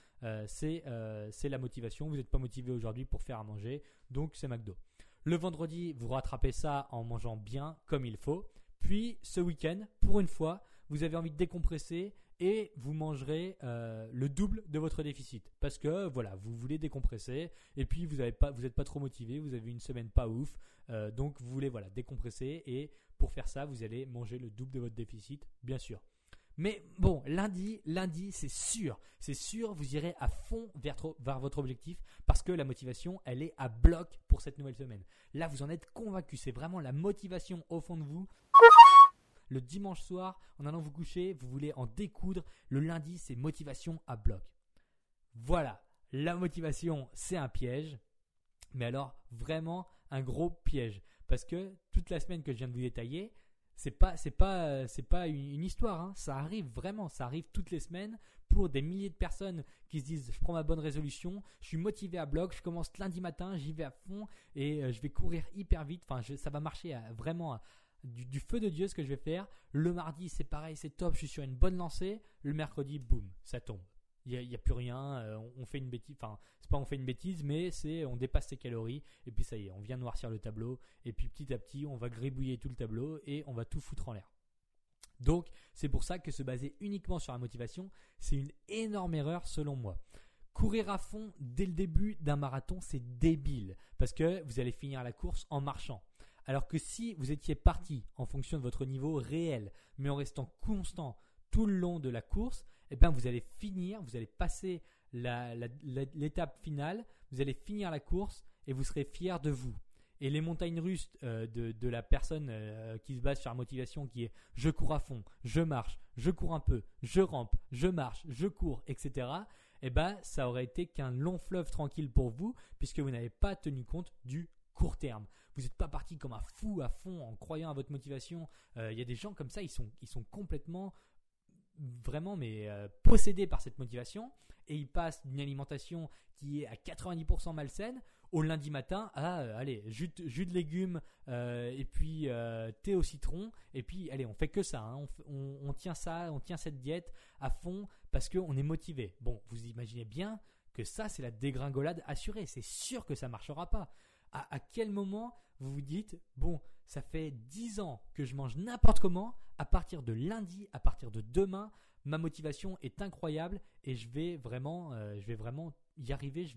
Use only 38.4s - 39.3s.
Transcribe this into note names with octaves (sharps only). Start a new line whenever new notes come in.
C#6
A#4
D#6
A#5
C#6